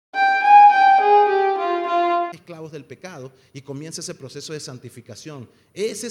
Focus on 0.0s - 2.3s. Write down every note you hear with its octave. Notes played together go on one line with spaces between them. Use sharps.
G5
G#5
G5
G#4
G4
F4
F4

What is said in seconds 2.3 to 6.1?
esclavos del pecado y comienza ese proceso de santificación. Ese